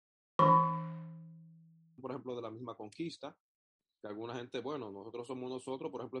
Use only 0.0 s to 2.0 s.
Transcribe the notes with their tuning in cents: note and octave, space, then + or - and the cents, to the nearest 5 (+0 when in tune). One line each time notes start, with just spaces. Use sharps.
E3 -15 D4 -30 B5 +25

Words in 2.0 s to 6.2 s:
por ejemplo, de la misma conquista, que alguna gente, bueno, nosotros somos nosotros, por ejemplo,